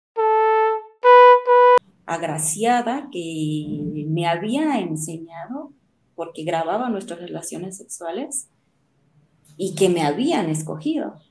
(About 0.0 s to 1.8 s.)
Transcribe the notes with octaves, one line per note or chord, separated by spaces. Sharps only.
A4
B4
B4